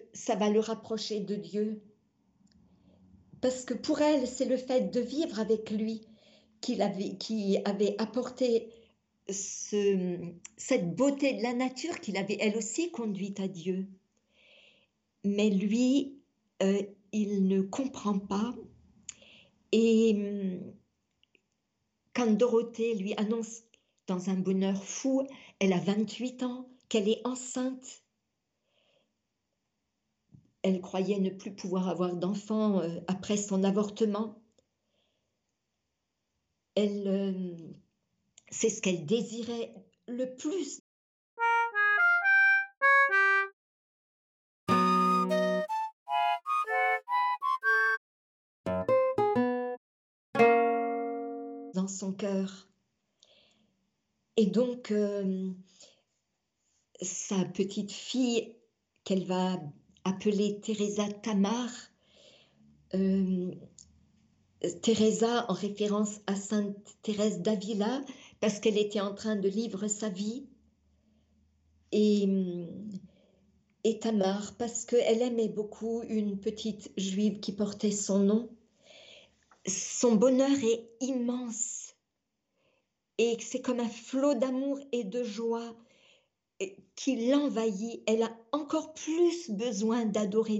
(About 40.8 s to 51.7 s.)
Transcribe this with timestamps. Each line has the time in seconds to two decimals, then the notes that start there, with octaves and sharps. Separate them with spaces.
41.40 A#4
41.74 G#4
41.98 F5
42.23 G5
42.82 C#5
43.11 G4
44.69 F#3 B3 D#6
45.30 D#5
45.69 A5
46.08 F5 G#5 B5
46.46 C#6 D#6
46.68 A4 C5 F#5
47.09 G#5 B5
47.42 C6 C#6
47.63 A4 C#6 G6
48.66 F#2
48.88 C5
49.18 G#4
49.36 B3
50.35 A#3 C#4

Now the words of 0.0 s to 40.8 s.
ça va le rapprocher de Dieu. Parce que pour elle, c'est le fait de vivre avec lui qui avait, qui avait apporté cette beauté de la nature qu'il avait elle aussi conduite à Dieu. Mais lui, euh, il ne comprend pas et hum, quand Dorothée lui annonce dans un bonheur fou, elle a 28 ans, qu'elle est enceinte, elle croyait ne plus pouvoir avoir d'enfant euh, après son avortement. Elle, euh, c'est ce qu'elle désirait le plus